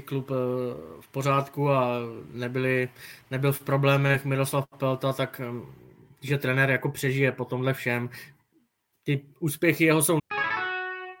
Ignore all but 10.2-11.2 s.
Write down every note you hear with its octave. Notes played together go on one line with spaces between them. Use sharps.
G#4
C#5
E4
A4
F#4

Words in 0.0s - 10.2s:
klub eh, v pořádku a nebyli, nebyl v problémech Miroslav Pelta, tak eh, že trenér jako přežije po tomhle všem. Ty úspěchy jeho jsou